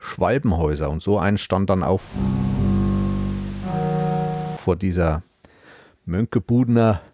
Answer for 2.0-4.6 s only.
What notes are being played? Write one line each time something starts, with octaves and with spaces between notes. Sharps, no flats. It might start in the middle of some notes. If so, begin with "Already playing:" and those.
G1 C2
G1
D#3 F#3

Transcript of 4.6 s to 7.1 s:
vor dieser Mönkebudener